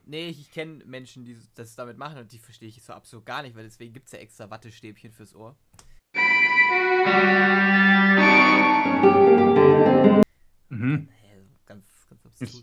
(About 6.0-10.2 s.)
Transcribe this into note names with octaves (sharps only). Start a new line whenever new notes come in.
B5 D7
F#4
G3
A6
D#4 A5 C#6 D7
C#4
G4
A#3
G4
D3
D#4
C4
G#3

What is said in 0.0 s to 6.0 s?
Nee, ich, ich kenne Menschen, die das damit machen und die verstehe ich so absolut gar nicht, weil deswegen gibt es ja extra Wattestäbchen fürs Ohr.